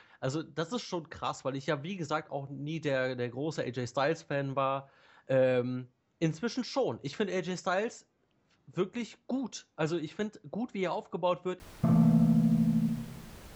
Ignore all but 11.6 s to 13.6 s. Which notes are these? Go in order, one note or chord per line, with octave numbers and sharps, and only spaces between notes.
C3 E3 A3 A#3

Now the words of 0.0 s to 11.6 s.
Also, das ist schon krass, weil ich ja, wie gesagt, auch nie der, der große AJ Styles-Fan war. Ähm, inzwischen schon. Ich finde AJ Styles wirklich gut. Also, ich finde gut, wie er aufgebaut wird.